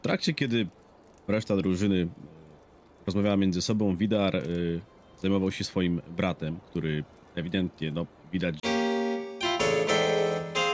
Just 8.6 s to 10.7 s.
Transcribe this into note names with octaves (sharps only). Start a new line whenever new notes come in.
A#3 C#4 G4
E4 F4 G5
A1 C#3 D4 A4 C#5
E2 G#2 D4 A4 E5 G5
C4 G#4 C5 F5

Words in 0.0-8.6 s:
trakcie, kiedy reszta drużyny rozmawiała między sobą, Widar y, zajmował się swoim bratem, który ewidentnie, no, widać,